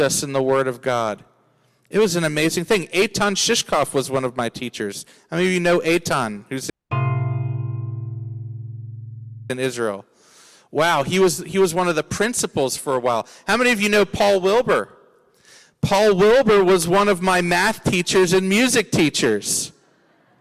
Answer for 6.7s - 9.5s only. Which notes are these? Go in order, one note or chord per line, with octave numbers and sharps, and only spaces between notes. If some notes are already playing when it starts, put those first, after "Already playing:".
A2 C3 F5 C6 D#7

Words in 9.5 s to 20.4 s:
in Israel? Wow, he was, he was one of the principals for a while. How many of you know Paul Wilbur? Paul Wilbur was one of my math teachers and music teachers.